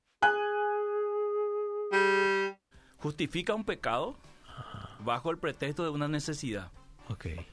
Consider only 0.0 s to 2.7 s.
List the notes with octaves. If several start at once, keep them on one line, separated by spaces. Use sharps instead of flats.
G#4 G#5 F#6
G3